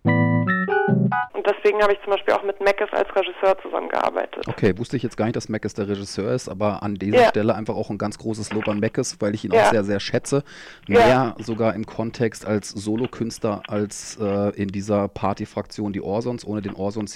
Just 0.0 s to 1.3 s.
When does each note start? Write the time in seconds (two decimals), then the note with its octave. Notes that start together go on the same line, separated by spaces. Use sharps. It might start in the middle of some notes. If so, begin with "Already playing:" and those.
0.05 A2 E3 B3 D5 B5 B6
0.46 F#3 E6 A6 A#6
0.68 G4 G#4 G5 G#5 F#6
0.88 C3 E3 F#3 G#3
1.12 F#5 G#5 B5 D#6 F#6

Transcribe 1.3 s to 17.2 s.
Und deswegen habe ich zum Beispiel auch mit Mackes als Regisseur zusammengearbeitet. Okay, wusste ich jetzt gar nicht, dass Mackes der Regisseur ist, aber an dieser ja. Stelle einfach auch ein ganz großes Lob an Mackes, weil ich ihn ja. auch sehr, sehr schätze. Mehr ja. sogar im Kontext als Solokünstler als äh, in dieser Partyfraktion die Orsons, ohne den Orsons